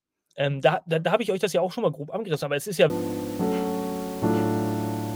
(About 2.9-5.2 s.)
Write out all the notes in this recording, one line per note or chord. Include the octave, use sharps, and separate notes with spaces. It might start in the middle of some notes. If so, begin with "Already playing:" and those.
Already playing: G#2 F3 B3 D4
F#3 A3 C#4 F#4 A4
A2 F#3 A3 D4 F4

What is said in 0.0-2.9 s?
Ähm, da da, da habe ich euch das ja auch schon mal grob angerissen, aber es ist ja